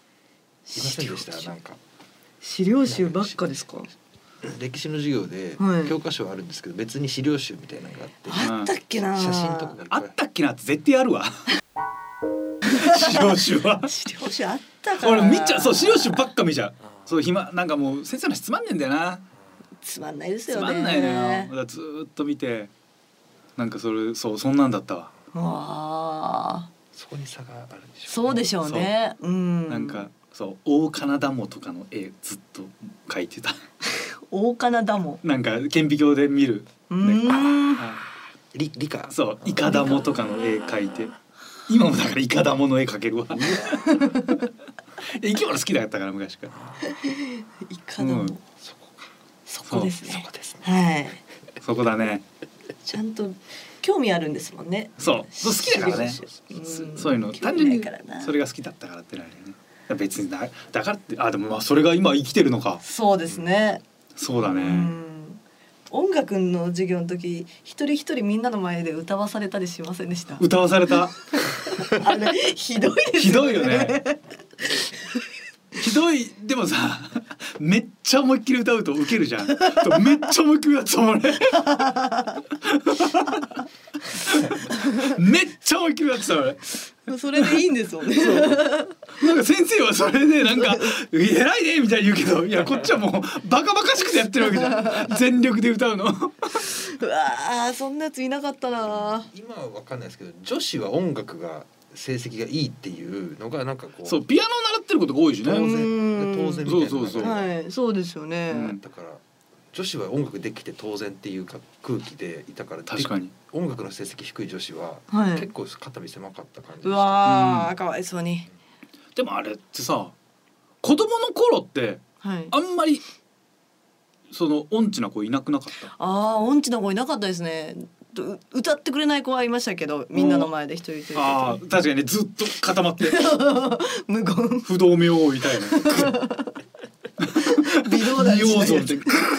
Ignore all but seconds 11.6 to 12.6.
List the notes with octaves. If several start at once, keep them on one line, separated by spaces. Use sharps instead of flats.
G5 A#5 B5 C#6 F#6
D#4 A#4 C5